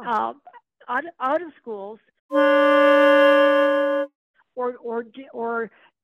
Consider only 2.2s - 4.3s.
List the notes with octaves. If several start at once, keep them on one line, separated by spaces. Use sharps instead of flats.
D4 C#5 C6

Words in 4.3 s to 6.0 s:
or or or